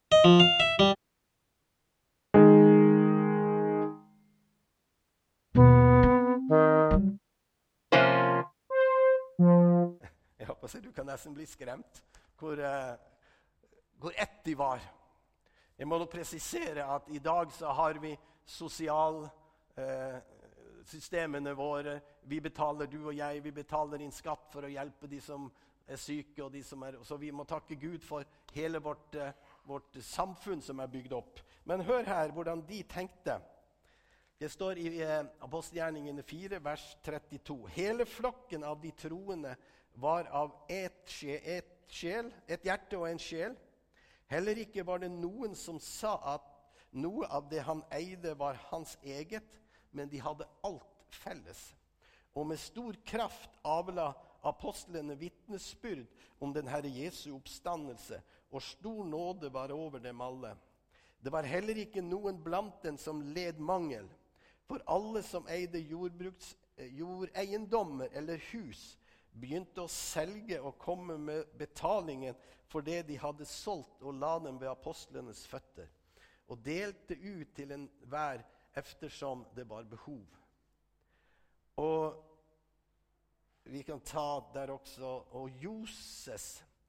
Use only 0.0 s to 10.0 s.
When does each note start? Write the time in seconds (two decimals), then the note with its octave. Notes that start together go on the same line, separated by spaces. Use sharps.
0.12 D#5
0.24 F3
0.40 F5
0.60 E5
0.79 G3
2.34 D#3 G#3
5.55 D#2 B2 B3
6.03 C4
6.48 D#3
6.91 F#3 G3
7.92 C3 F3 A#3 C#4 F4 C5
8.70 C5
9.39 F3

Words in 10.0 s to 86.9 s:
jeg håper så Du kan nesten bli skremt hvor, uh, hvor ett de var. Jeg må nå presisere at i dag så har vi sosialsystemene uh, våre. Vi betaler, du og jeg, vi betaler inn skatt for å hjelpe de som er syke. og de som er, Så vi må takke Gud for hele vårt, uh, vårt samfunn som er bygd opp. Men hør her hvordan de tenkte. Det står i eh, apostelgjerningene 4, vers 32. Hele flokken av de troende var av ett et sjel, et hjerte og en sjel. Heller ikke var det noen som sa at noe av det han eide, var hans eget, men de hadde alt felles. Og med stor kraft avla apostlene vitnesbyrd om den Herre Jesu oppstandelse, og stor nåde var over dem alle. Det var heller ikke noen blant dem som led mangel, for alle som eide jordeiendommer eller hus, begynte å selge og komme med betalingen for det de hadde solgt, og la dem ved apostlenes føtter, og delte ut til enhver eftersom det var behov. Og vi kan ta der også Og Joses,